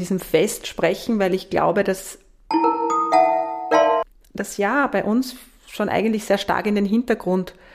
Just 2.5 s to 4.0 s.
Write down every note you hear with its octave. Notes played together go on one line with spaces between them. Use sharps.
E4 A5
A#4
D#6
E5 F#5 A5
A#4 D5 E5 F5 A5 C6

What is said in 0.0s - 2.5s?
diesem Fest sprechen, weil ich glaube, dass